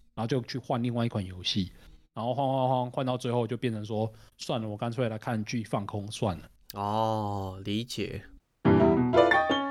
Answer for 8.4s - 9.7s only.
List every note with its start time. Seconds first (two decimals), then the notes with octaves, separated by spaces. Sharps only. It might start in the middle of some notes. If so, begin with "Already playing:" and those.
8.65 G2 A#2 E3 G3
8.80 E2 G3 E4
8.97 B2
9.13 E4 F4 A4 B4 D5
9.31 D#5 G5 C#6 A6
9.50 C#4 G7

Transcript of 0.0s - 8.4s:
然后就去换另外一款游戏，然后换换换换到最后就变成说，算了，我干脆来看剧放空算了。哦，理解。